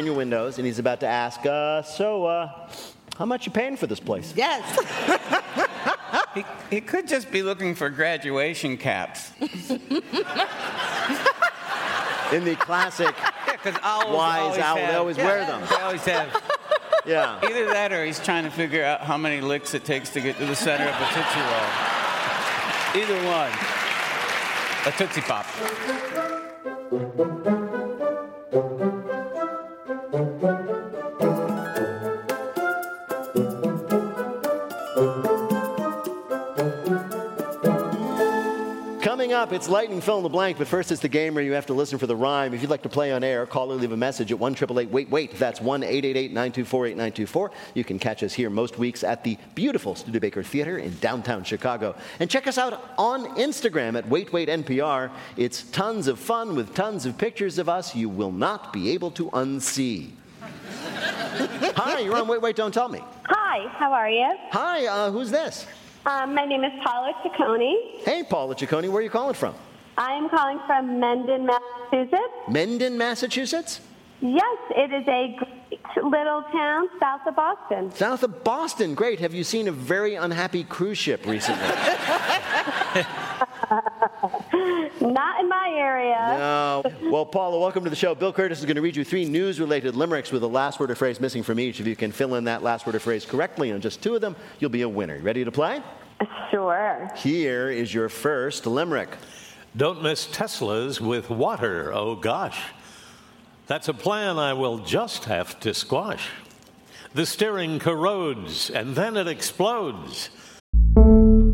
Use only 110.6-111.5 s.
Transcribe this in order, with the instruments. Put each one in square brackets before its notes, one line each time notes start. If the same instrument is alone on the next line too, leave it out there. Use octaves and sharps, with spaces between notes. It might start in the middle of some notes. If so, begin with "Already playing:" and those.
[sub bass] A1
[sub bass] B1 [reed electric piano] A3
[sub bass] D1